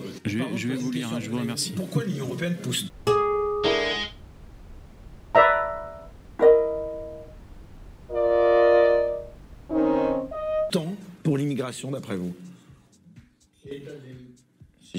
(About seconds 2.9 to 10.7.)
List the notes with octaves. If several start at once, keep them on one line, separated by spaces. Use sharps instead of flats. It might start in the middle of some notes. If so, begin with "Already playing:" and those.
G#4 D6 D#6
D3 G#3 E4 A#4
B4 D5 E5 A#5
E4 A#4 D#5
F4 A#4 D5 D#5
D#3 C4 C#4 D#4
D#5